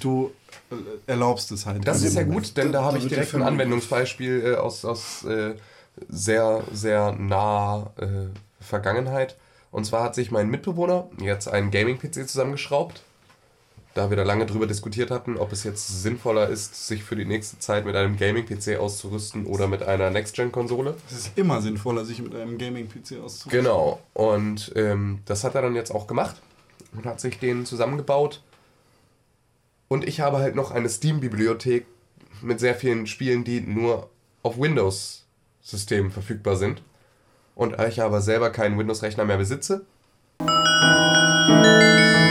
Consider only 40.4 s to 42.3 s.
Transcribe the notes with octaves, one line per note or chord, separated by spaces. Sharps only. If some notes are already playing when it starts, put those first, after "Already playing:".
Already playing: E3 C4 D#4
E6
F#6
E3 C4 D#4 F#6
F#6
E3 A3 D#4
A6
C7
C#7
E3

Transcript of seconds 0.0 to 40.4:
du äh, erlaubst es halt. Das ist ja Moment. gut, denn da Da- habe ich direkt ein Anwendungsbeispiel äh, aus, aus äh, sehr, sehr nah äh, Vergangenheit. Und zwar hat sich mein Mitbewohner jetzt einen Gaming-PC zusammengeschraubt. Da wir da lange drüber diskutiert hatten, ob es jetzt sinnvoller ist, sich für die nächste Zeit mit einem Gaming-PC auszurüsten oder mit einer Next-Gen-Konsole. Es ist immer sinnvoller, sich mit einem Gaming-PC auszurüsten. Genau. Und ähm, das hat er dann jetzt auch gemacht und hat sich den zusammengebaut. Und ich habe halt noch eine Steam-Bibliothek mit sehr vielen Spielen, die nur auf Windows-Systemen verfügbar sind. Und ich aber selber keinen Windows-Rechner mehr besitze,